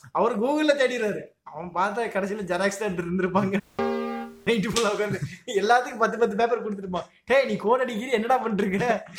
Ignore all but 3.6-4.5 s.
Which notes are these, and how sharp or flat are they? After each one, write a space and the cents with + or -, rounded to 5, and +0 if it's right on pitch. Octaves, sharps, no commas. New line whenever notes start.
A#3 +0 G4 +30 C#5 -40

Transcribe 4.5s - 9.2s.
நைட்டு ஃபுல்லா உட்காந்து எல்லாத்துக்கும் பத்து பத்து பேப்பர் கொடுத்துருப்பான். டேய் நீ கோட் அடிக்கிறீ என்னடா பண்ணிருக்க